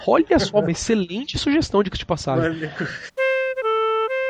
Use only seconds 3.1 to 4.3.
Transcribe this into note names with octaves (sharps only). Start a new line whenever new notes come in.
C5
C5
A4
C5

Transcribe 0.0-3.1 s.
Olha só, uma excelente sugestão de que te passagem.